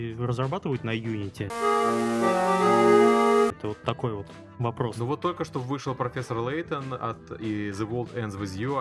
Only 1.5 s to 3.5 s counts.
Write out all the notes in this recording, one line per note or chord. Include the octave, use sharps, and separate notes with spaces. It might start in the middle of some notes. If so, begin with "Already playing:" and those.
Already playing: A#3
G#4
A#2
F#3 G4
F#4
G4
A#2 G#4
A#3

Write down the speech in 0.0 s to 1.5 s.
разрабатывают на Unity?